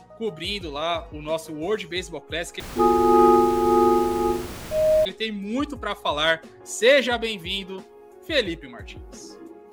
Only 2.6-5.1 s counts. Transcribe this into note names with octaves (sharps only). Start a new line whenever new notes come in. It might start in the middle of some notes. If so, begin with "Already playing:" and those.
B3 F4 F#4 A4 G#5 D#6
D#5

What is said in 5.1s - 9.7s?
Ele tem muito para falar. Seja bem-vindo, Felipe Martins.